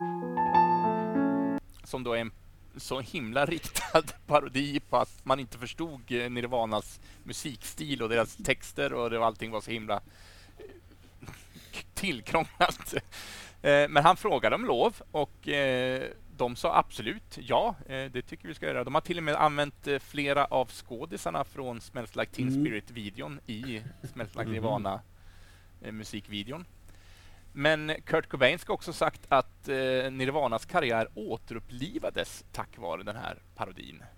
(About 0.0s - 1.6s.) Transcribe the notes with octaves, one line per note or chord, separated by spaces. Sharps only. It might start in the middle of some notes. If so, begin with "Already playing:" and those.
Already playing: F3 G#5
B3
A5
G#5
F3 A5
A3
C#4